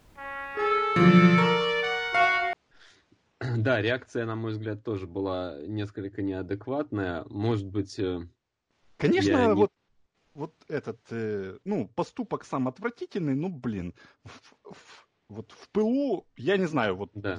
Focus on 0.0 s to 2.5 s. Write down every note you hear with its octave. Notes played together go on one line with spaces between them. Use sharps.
C#4
G#4 A4 G#5
B2 D3 F3 F#3 D5
A#4 A#5 C#6
F#5
F#4 F5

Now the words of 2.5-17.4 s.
Да, реакция, на мой взгляд, тоже была несколько неадекватная. Может быть... Э, Конечно, вот вот этот, э, ну, поступок сам отвратительный, ну, блин, в, в, вот в ПУ, я не знаю, вот да.